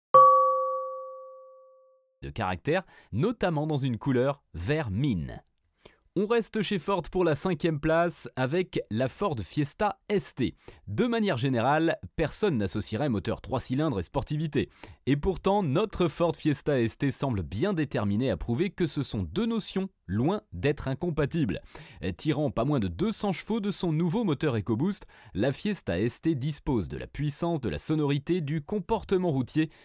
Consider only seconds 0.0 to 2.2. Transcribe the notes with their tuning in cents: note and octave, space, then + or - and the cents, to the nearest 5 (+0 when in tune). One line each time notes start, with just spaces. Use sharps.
C5 +0 C#6 +45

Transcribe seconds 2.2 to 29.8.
de caractère, notamment dans une couleur vert mine. On reste chez Ford pour la cinquième place avec la Ford Fiesta ST. De manière générale, personne n'associerait moteur 3 cylindres et sportivité. Et pourtant, notre Ford Fiesta ST semble bien déterminé à prouver que ce sont deux notions loin d'être incompatible. Tirant pas moins de 200 chevaux de son nouveau moteur EcoBoost, la Fiesta ST dispose de la puissance, de la sonorité, du comportement routier